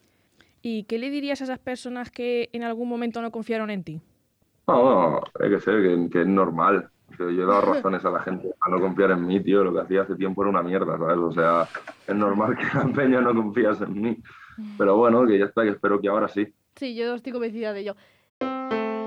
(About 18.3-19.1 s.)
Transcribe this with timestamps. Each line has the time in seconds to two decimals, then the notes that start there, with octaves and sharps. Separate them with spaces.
18.41 C4
18.71 A3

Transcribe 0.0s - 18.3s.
¿Y qué le dirías a esas personas que en algún momento no confiaron en ti? no, hay que ser, que, que es normal. Yo he dado razones a la gente a no confiar en mí, tío. Lo que hacía hace tiempo era una mierda, ¿sabes? O sea, es normal que la peña no confías en mí. Pero bueno, que ya está, que espero que ahora sí. Sí, yo estoy convencida de ello.